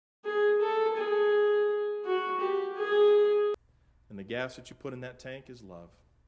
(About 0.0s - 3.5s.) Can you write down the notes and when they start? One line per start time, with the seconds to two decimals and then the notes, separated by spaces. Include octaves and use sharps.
0.24 G#4
0.61 A4
0.97 G#4
2.04 F#4
2.40 G4
2.76 G#4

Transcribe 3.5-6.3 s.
And the gas that you put in that tank is love.